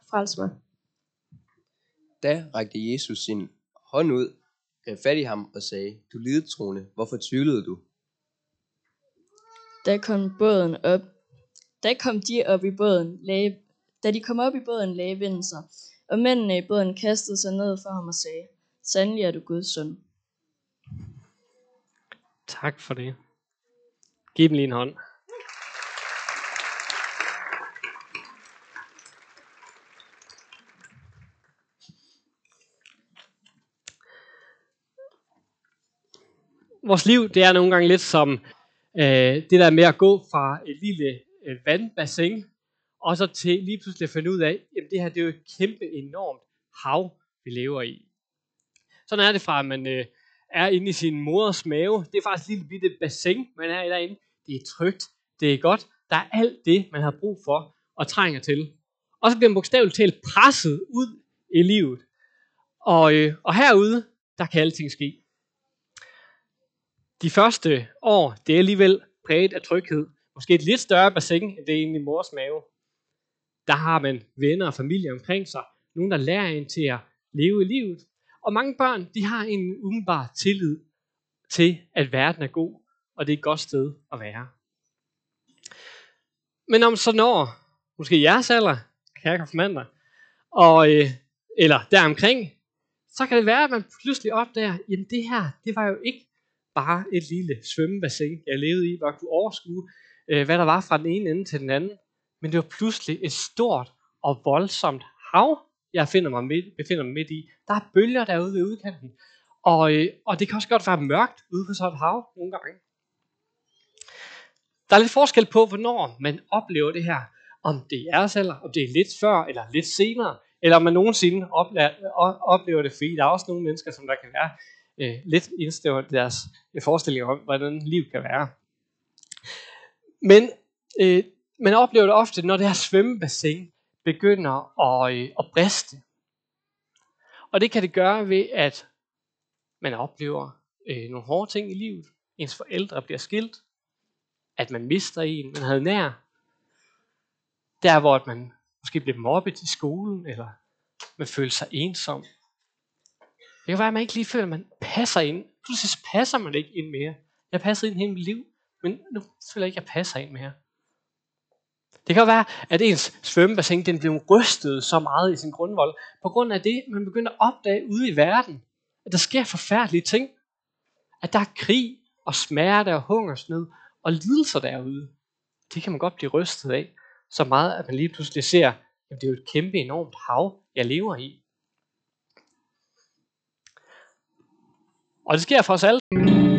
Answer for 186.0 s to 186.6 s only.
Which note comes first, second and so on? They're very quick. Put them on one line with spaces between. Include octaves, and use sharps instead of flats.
F#3 C3 D#3 G#3 D4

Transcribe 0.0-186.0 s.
frels mig. Da rakte Jesus sin hånd ud, greb fat i ham og sagde, du lidetroende, hvorfor tvivlede du? Da kom båden op. Da kom de op i båden, lagde, da de kom op i båden, lagde vinden sig, og mændene i båden kastede sig ned for ham og sagde, Sandelig er du Guds søn. Tak for det. Giv dem lige en hånd. Vores liv, det er nogle gange lidt som øh, det der med at gå fra et lille øh, vandbassin, og så til lige pludselig at finde ud af, at det her det er jo et kæmpe enormt hav, vi lever i. Sådan er det fra, at man øh, er inde i sin moders mave. Det er faktisk et lille bitte bassin, man er i derinde. Det er trygt, det er godt. Der er alt det, man har brug for og trænger til. Og så bliver man bogstaveligt talt presset ud i livet. Og, øh, og herude, der kan alting ske. De første år, det er alligevel præget af tryghed. Måske et lidt større bassin, end det er i mors mave. Der har man venner og familie omkring sig. Nogen, der lærer en til at leve i livet. Og mange børn, de har en umiddelbar tillid til, at verden er god, og det er et godt sted at være. Men om så når, måske jeres alder, kære konfirmander, og, øh, eller deromkring, så kan det være, at man pludselig opdager, jamen det her, det var jo ikke bare et lille svømmebassin, jeg levede i, hvor jeg kunne overskue, øh, hvad der var fra den ene ende til den anden. Men det var pludselig et stort og voldsomt hav, jeg finder mig midt, befinder mig midt i. Der er bølger derude ved udkanten. Og, øh, og det kan også godt være mørkt ude på sådan et hav nogle gange. Der er lidt forskel på, hvornår man oplever det her. Om det er os, eller om det er lidt før eller lidt senere, eller om man nogensinde oplever det, fordi der er også nogle mennesker, som der kan være øh, lidt indstævret deres øh, forestilling om, hvordan livet kan være. Men øh, man oplever det ofte, når det her svømmebassin begynder at, øh, at briste. Og det kan det gøre ved, at man oplever øh, nogle hårde ting i livet. Ens forældre bliver skilt. At man mister en, man havde nær. Der hvor man måske bliver mobbet i skolen, eller man føler sig ensom. Det kan være, at man ikke lige føler, at man passer ind. Pludselig passer man ikke ind mere. Jeg passer ind hele mit liv, men nu føler jeg ikke, at jeg passer ind mere. Det kan være, at ens svømmebassin den blev rystet så meget i sin grundvold, på grund af det, man begynder at opdage ude i verden, at der sker forfærdelige ting. At der er krig og smerte og hungersnød og lidelser derude. Det kan man godt blive rystet af, så meget, at man lige pludselig ser, at det er jo et kæmpe enormt hav, jeg lever i. Og det sker for os alle